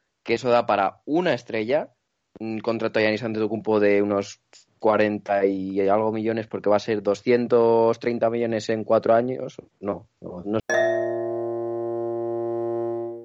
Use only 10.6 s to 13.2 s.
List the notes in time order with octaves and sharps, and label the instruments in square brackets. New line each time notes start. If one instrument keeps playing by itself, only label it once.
[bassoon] A#2 [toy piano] D#5 E5